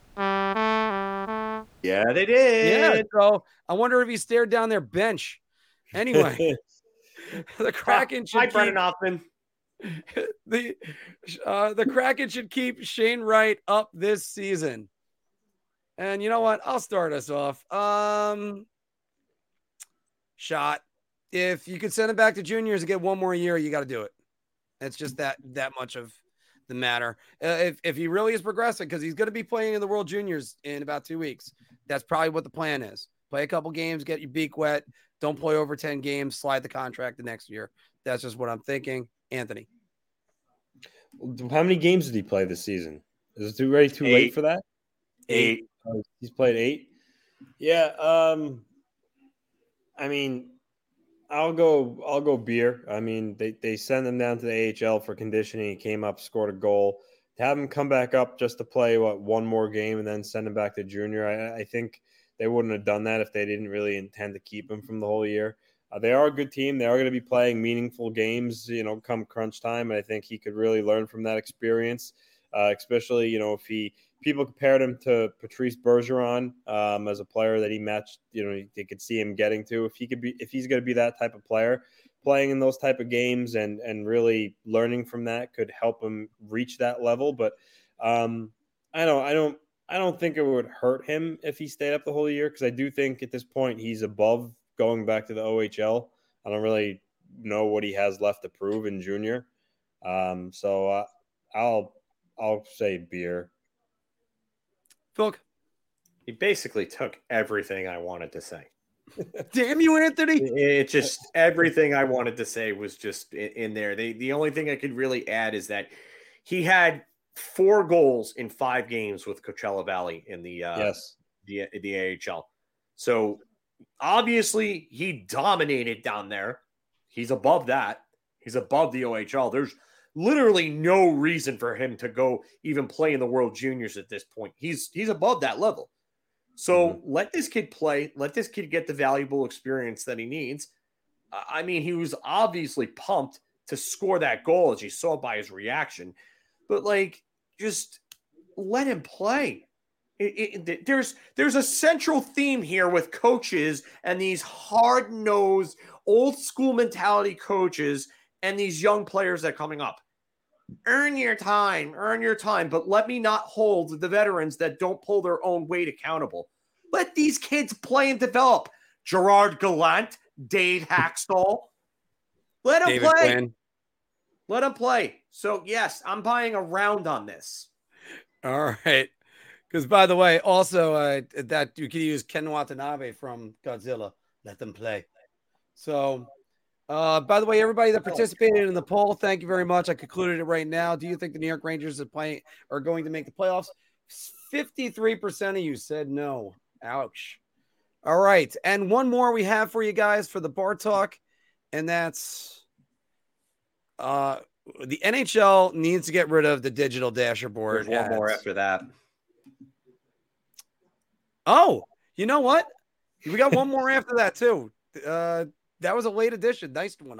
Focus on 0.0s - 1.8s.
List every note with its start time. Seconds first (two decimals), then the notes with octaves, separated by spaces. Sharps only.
0.19 G3
0.55 A3
0.91 G3
1.27 A3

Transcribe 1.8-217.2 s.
Yeah, they did. Yeah. So I wonder if he stared down their bench. Anyway, the Kraken should Hi, keep, Brennan Hoffman. the uh, the Kraken should keep Shane Wright up this season. And you know what? I'll start us off. Um, shot. If you could send him back to juniors and get one more year, you got to do it. It's just that that much of the matter. Uh, if if he really is progressing, because he's going to be playing in the World Juniors in about two weeks, that's probably what the plan is. Play a couple games, get your beak wet. Don't play over ten games. Slide the contract the next year. That's just what I'm thinking. Anthony, how many games did he play this season? Is it too ready too Eight. late for that? Eight. Oh, he's played eight. Yeah. Um, I mean, I'll go. I'll go beer. I mean, they they send him down to the AHL for conditioning. He came up, scored a goal. To have him come back up just to play what one more game and then send him back to junior, I, I think they wouldn't have done that if they didn't really intend to keep him from the whole year. Uh, they are a good team. They are going to be playing meaningful games, you know, come crunch time. And I think he could really learn from that experience, uh, especially, you know, if he people compared him to Patrice Bergeron um, as a player that he matched. You know, they could see him getting to if he could be if he's going to be that type of player, playing in those type of games and and really learning from that could help him reach that level. But um, I don't, I don't, I don't think it would hurt him if he stayed up the whole year because I do think at this point he's above going back to the OHL. I don't really know what he has left to prove in junior. Um, so uh, I'll I'll say beer. Phil, He basically took everything I wanted to say. damn you, Anthony. It, it just everything I wanted to say was just in, in there. They, the only thing I could really add is that he had four goals in five games with Coachella Valley in the uh, yes. the the AHL. So obviously he dominated down there. He's above that. He's above the OHL. There's literally no reason for him to go even play in the World Juniors at this point. He's he's above that level. So Mhm. let this kid play. Let this kid get the valuable experience that he needs. I mean, he was obviously pumped to score that goal as you saw by his reaction. But like, just let him play. It, it, there's there's a central theme here with coaches and these hard nosed old school mentality coaches and these young players that are coming up. Earn your time, earn your time, but let me not hold the veterans that don't pull their own weight accountable. Let these kids play and develop. Gerard Gallant, Dave Hakstol. Let them David play. Quinn. Let them play. So yes, I'm buying a round on this. All right. Because by the way, also uh, that you can use Ken Watanabe from Godzilla. Let them play. So, uh, by the way, everybody that participated in the poll, thank you very much. I concluded it right now. Do you think the New York Rangers are playing are going to make the playoffs? Fifty-three percent of you said no. Ouch. All right, and one more we have for you guys for the bar talk, and that's uh the NHL needs to get rid of the digital dasher board. There's one more after that. Oh, you know what? We got one more after that too. Uh, that was a late addition. Nice one.